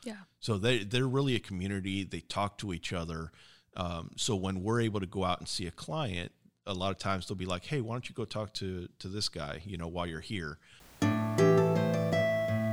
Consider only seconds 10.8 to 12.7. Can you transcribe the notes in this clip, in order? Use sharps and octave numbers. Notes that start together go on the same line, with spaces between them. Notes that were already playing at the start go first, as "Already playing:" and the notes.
A2 D4
E3 G4
A4
A2 C5
D5
A2 E5
A2